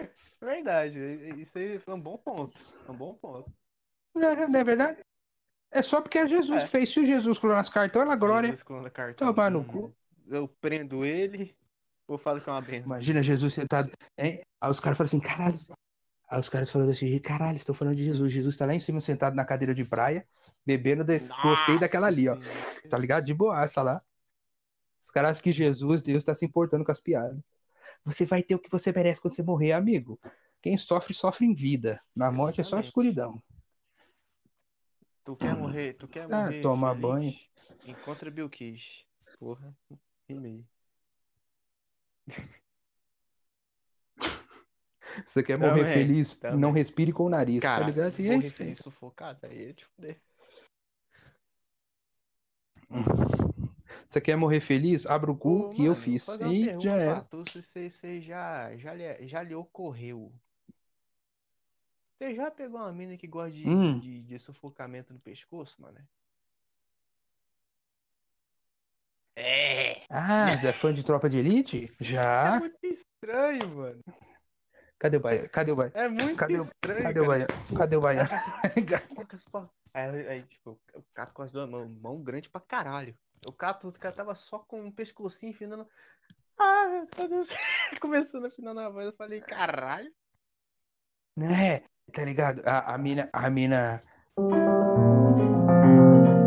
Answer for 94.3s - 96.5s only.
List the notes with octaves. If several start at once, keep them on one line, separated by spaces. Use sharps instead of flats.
G3
E4
G3
G3
A#2
C4
B3
G#3
F3
F3
C3
F3
A#3
A#3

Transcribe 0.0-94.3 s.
Verdade. Isso aí foi um bom ponto. É um bom ponto. Não é, não é verdade? É só porque é Jesus É. fez. Se o Jesus clonasse cartão, era glória. Jesus clona cartão. Tomar no cu. Eu prendo ele, ou falo que é uma benção. Imagina Jesus sentado. Hein? Aí os caras falam assim, caralho. Aí os caras falando assim, caralho, estão falando de Jesus. Jesus tá lá em cima, sentado na cadeira de praia, bebendo. De... Gostei daquela ali, ó. Tá ligado? De boaça lá. Os caras acham que Jesus, Deus, tá se importando com as piadas. Você vai ter o que você merece quando você morrer, amigo. Quem sofre, sofre em vida. Na morte é só escuridão. Tu quer morrer? Tu quer Ah, morrer? tomar feliz? banho. Encontra Bill Kiss. Porra, rimei. Você quer morrer Também, feliz? também. Não respire com o nariz, tá Cara, ligado? E é isso feliz sufocado, aí é te fuder. Você quer morrer feliz? Abra o cu Ô, que eu mano, fiz. fazer uma E já tu, se você, você já, já, lhe, já lhe ocorreu. Você já pegou uma mina que gosta de, Hum. de, de sufocamento no pescoço, mano? É! Ah, é fã de Tropa de Elite? É Já. muito estranho, mano. Cadê o Baiano? Cadê o Baiano? É muito Cadê o- estranho, Cadê o. Baiano? Cadê o Baiano? Aí, aí, tipo, o Cato com as duas mãos, mão grande pra caralho. O Cato, o cara tava só com um pescocinho enfinando. Ah, meu Deus. Começando a afinar na voz, eu falei, caralho. Não é, tá ligado? A, a mina, a mina,